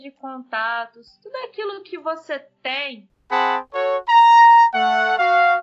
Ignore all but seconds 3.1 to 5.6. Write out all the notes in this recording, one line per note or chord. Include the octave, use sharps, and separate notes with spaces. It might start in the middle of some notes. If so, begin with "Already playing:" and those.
C4 G#4 F#5 A5 B5
F#4 A4 C#5
A#5
A3 F#5
F#4 F5